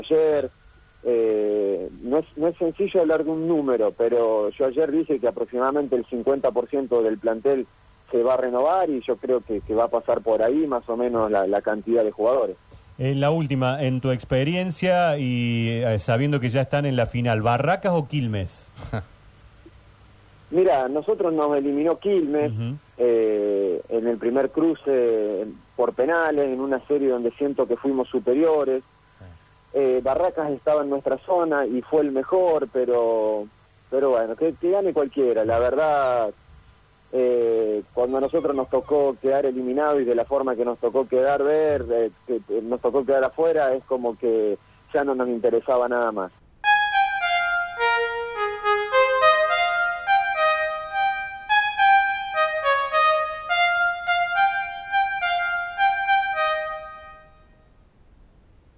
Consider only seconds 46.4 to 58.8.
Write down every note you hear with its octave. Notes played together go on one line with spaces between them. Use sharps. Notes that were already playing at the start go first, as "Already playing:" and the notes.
G#5
G5
F5
A#4
G#4
G#4
C5
D#5
F5
G5
D#5
G5
G#5
G5
D#5
C#5
D#5
F5
F5
G5
G5
F5
G5
G5
D#5